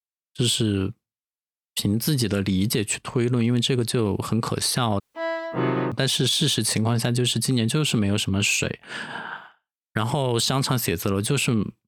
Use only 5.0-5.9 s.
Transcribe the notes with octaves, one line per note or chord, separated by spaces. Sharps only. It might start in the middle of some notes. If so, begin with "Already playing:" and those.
E4
C3 D#3 F3 F#3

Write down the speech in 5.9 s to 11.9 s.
但是事实情况下，就是今年就是没有什么水，然后商场、写字楼就是